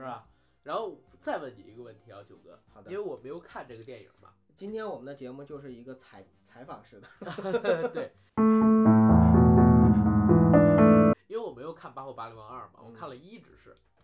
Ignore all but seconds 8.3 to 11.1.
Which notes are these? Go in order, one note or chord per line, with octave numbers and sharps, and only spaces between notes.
A3
A3
A2
E2
B2
B2
G#2
G#2
E3
D4
A3